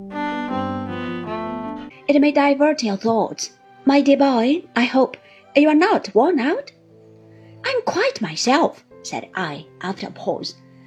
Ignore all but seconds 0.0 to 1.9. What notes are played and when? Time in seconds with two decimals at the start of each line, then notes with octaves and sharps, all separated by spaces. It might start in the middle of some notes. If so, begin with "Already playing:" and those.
Already playing: G3
0.12 B3 D4
0.32 B3
0.50 G2 C4
0.69 B3
0.88 F3 B3
1.08 F3
1.26 F3 A3
1.45 B3
1.65 D4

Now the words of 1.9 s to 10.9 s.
it may divert your thoughts. My dear boy, I hope you are not worn out? I'm quite myself, said I, after a pause.